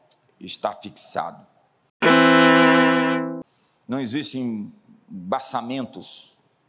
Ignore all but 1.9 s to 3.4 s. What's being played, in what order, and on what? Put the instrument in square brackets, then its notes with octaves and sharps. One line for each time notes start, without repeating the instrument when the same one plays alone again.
[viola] E3 C4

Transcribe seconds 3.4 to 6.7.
Não existem embaçamentos